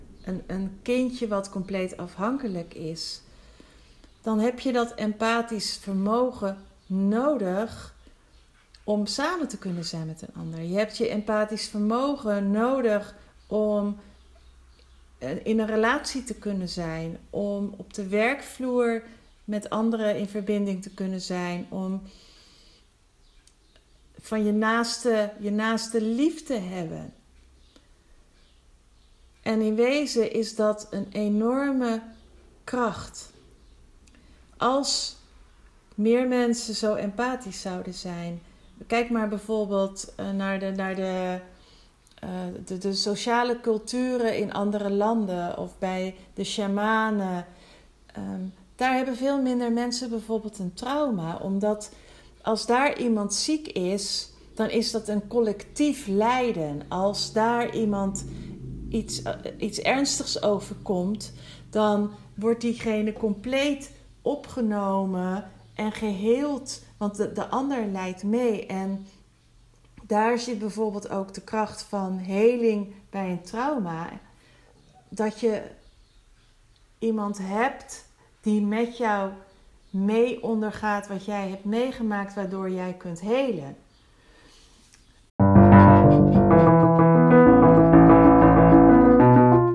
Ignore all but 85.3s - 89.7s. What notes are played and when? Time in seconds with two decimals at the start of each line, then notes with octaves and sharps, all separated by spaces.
85.40 G2
85.55 G1
85.72 G2
85.87 G1
86.04 D3
86.19 G1
86.35 G1
86.50 E3
86.67 E3
86.83 E3
86.99 E3
87.15 B3
87.31 B3
87.46 A1
87.62 E3
87.77 E3
87.93 A1
88.09 E3
88.25 A1
88.41 A1
88.56 E3
88.72 A1
88.89 B3
89.04 B3
89.20 B2
89.36 B2
89.52 F4